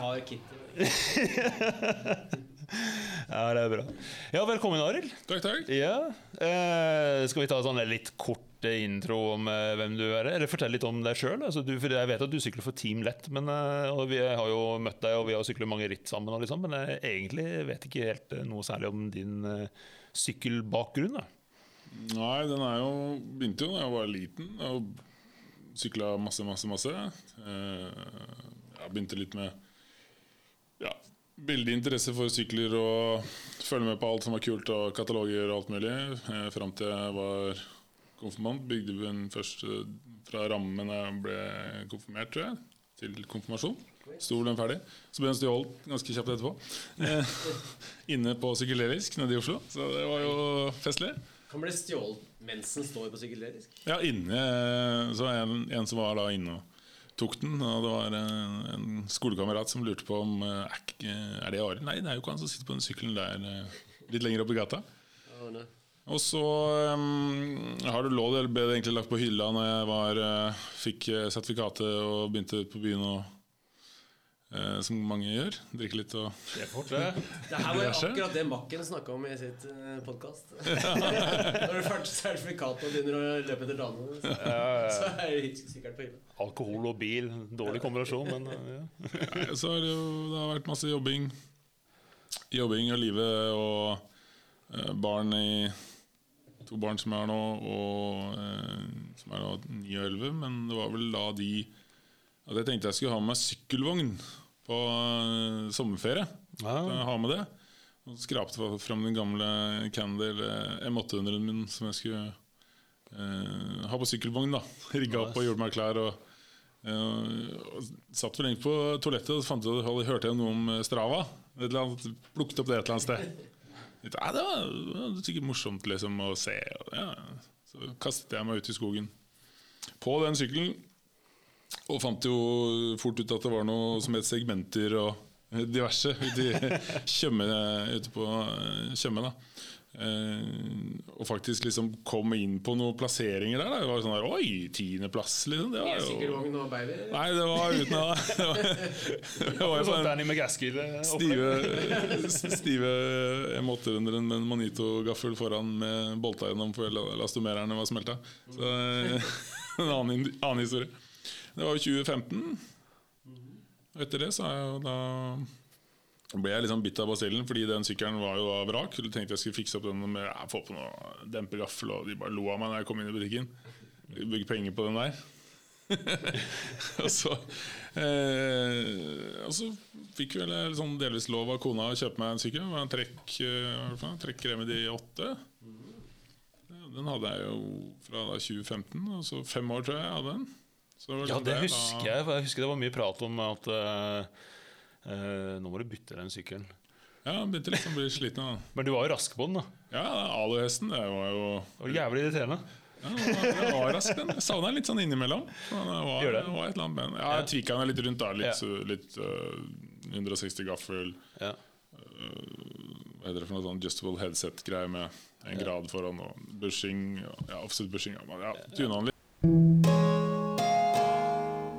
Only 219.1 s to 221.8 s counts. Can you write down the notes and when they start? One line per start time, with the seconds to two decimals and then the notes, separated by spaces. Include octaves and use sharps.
219.44 E3
219.84 G#3 C#5
220.58 G#3 F5
220.94 D#2 G#3 A#3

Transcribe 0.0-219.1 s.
har kitty. Ja, det er bra. Ja, velkommen, Arild. Takk, takk. Ja. Eh, skal vi ta sånn en litt kort intro om eh, hvem du er? Eller fortell litt om deg sjøl. Altså, jeg vet at du sykler for Team Lett, men, eh, og vi har jo møtt deg og vi har syklet mange ritt sammen. Liksom, men jeg egentlig vet ikke helt eh, noe særlig om din eh, sykkelbakgrunn. Da. Nei, den er jo begynte jo da jeg var liten og sykla masse, masse, masse. Eh, Jeg begynte litt med ja, veldig interesse for sykler og følge med på alt som var kult og kataloger og alt mulig. Eh, Fram til jeg var konfirmant. Bygde vi den først fra rammen jeg ble konfirmert, tror jeg. Til konfirmasjon. Sto den ferdig. Så ble den stjålet ganske kjapt etterpå. Eh, Inne på Psykedelisk nede i Oslo. Så det var jo festlig. Kan bli stjålet mens den står på sykkelderisk. Ja, inne Så var en, en som var da inne og tok den. Og det var en, en skolekamerat som lurte på om eh, er, det Arild. Nei, det er jo ikke han som sitter på den sykkelen der eh, litt lenger opp i gata. Oh, no. Og så um, har du lå det ble det egentlig lagt på hylla når jeg var, fikk sertifikatet og begynte på byen og eh, som mange gjør. Drikke litt og Det her var jo akkurat det Makken snakka om i sitt uh, podkast. Når du først sertifikatet og begynner å løpe etter damene, så, så er det sikkert på hylla. Alkohol og bil, dårlig kombinasjon, men eh, ja. Nei, Så har det jo det har vært masse jobbing. Jobbing og livet og uh, barn i To barn som er nå, og uh, som er nå 9 og 11. Men det var vel da de at jeg tenkte jeg skulle ha med meg sykkelvogn på eh, sommerferie. Ja. Jeg ha med det. Og skrapte fram den gamle Candle M800-en min som jeg skulle eh, ha på sykkelvogn. da Rigga opp og gjorde meg klar. Og, eh, satt vel egentlig på toalettet og fant ut at jeg hørte noe om Strava. Et eller annet, plukket opp det et eller annet sted. Tenkte, «Ja, det, var, det var sikkert morsomt liksom, å se. Ja. Så kastet jeg meg ut i skogen på den sykkelen. Og fant jo fort ut at det var noe som het segmenter og diverse ute, i Tjøme, ute på eh, Tjøme. da Eh, og faktisk liksom komme inn på noen plasseringer der. Da. Det var sånn der, Oi, tiendeplass, liksom. Det var jo Elsykkelvogn og baby. Nei, det var uten å Det var, det var jo Sånn sånn eh, stive, stive M800 med en Manito-gaffel foran med bolta gjennom for elastomererne var smelta. Så en annen, annen historie. Det var jo 2015. Og etter det så er jeg jo da ble jeg liksom bitt av basillen, fordi den sykkelen var jo da vrak. Jeg tenkte jeg skulle fikse opp den med ja, få på noe dempegaffel, og de bare lo av meg når jeg kom inn i butikken. Bygge penger på den der. og, så, eh, og så fikk vel jeg sånn delvis lov av kona å kjøpe meg en sykkel. Det var en trekk, eh, trekk Remedy 8. Den hadde jeg jo fra da 2015, og fem år tror jeg hadde den. Var Ja, liksom det husker jeg. for Jeg husker det var mye prat om at uh, uh, nå må du bytte den sykkelen. Ja, den begynte liksom å bli sliten. Da. Men du var jo rask på den. da Ja, aluhesten, det var jo Det var jævlig irriterende. ja, den var- den var rask, den. Jeg savna den litt sånn innimellom. Det var, Gjør det? det var et eller annet ben. Ja, jeg tvika den litt rundt. da Litt, Ja. litt uh, 160 gaffel. Ja. Hva heter det for noe sånn adjustable headset-greie med en grad foran og bushing. Ja, offset bushing. Ja, ja, Tuna den